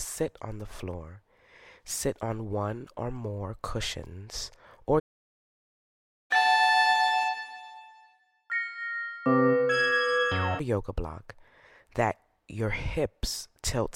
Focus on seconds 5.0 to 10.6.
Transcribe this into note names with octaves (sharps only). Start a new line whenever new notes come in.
F#5 A5 A6
F6 A#6 C#7
C3 B4 D6
E6 G#6 E7
F#2 G#6 G7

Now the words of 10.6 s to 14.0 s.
yoga block that your hips tilt